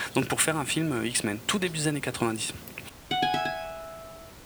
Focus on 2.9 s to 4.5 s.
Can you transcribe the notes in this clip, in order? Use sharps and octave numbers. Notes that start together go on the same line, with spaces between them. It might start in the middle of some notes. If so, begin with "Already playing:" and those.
F#5
G#5
E5
G#5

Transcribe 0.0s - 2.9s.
donc pour faire un film X-Men tout début des années 90.